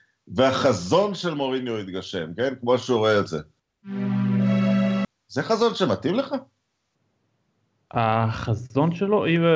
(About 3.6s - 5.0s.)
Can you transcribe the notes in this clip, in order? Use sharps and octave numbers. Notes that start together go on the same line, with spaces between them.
B2 G3
C#5 E5